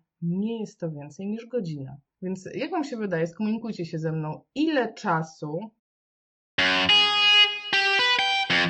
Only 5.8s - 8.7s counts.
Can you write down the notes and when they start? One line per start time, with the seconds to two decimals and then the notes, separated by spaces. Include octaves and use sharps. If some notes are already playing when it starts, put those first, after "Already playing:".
6.59 F#2
6.90 G#4
7.73 G4
7.99 B4
8.19 G5
8.50 F2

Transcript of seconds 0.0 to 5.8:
nie jest to więcej niż godzina. Więc jak Wam się wydaje, skomunikujcie się ze mną, ile czasu